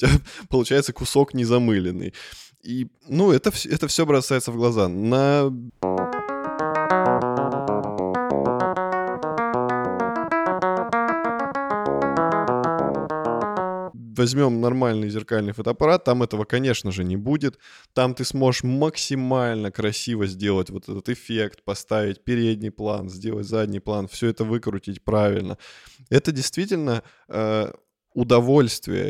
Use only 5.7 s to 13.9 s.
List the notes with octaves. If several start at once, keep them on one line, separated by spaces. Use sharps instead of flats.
F#2
B3
G#4
C#4
D#4
D#3
D#4
F#3
B2
B2
C#3
C#3
G#2
G#2
F#2
B3
C#2
B2
F#3
F#3
F#4
B3
D#3
A#3
B2
B3
F#2
A#3
E4
E4
F#3
F#3
A#3
A#3
E4
A#3
C#4
C#4
G#3
C#2
C#4
E3
G#3
B2
E3
C#2
D#3
D#3
A#2
G#3
F#3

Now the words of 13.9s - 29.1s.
возьмем нормальный зеркальный фотоаппарат, там этого, конечно же, не будет. Там ты сможешь максимально красиво сделать вот этот эффект, поставить передний план, сделать задний план, все это выкрутить правильно. Это действительно э, удовольствие